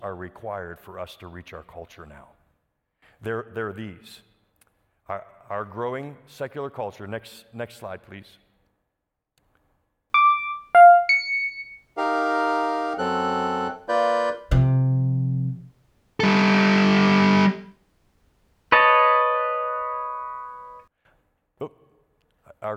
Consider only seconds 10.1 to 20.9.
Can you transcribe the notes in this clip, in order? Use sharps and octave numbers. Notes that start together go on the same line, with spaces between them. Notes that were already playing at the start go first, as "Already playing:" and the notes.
D6
F5
C#7
D#4 G4 A#4 F5
F#2 F#3 C4 A4 F#6
A#3 F4 B4 D5 G6
C3 F3
G3 A4
B4 C#5 D#5 A5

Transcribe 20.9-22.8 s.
Our